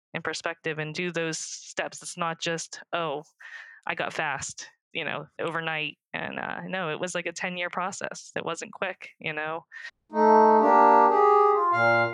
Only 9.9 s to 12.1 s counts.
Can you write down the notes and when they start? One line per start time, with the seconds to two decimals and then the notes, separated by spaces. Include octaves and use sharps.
10.12 A3 D#4
10.60 A#3 D4 G4
11.10 G4 G#4
11.54 F4
11.72 A#2 F5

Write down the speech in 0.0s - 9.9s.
in perspective and do those steps. It's not just, oh, I got fast, you know, overnight. And uh, no, it was like a 10 year process. It wasn't quick, you know,